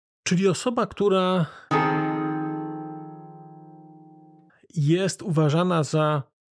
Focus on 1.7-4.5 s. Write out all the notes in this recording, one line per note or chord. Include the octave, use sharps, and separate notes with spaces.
D#3 F3 C4 G#4 A4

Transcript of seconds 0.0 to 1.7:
czyli osoba, która